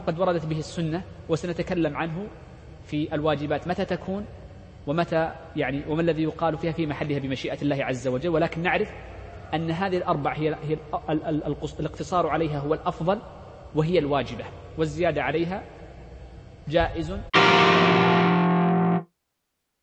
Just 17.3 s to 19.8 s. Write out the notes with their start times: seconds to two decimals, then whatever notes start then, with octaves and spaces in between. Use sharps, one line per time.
17.35 F3 G4 A#4 C5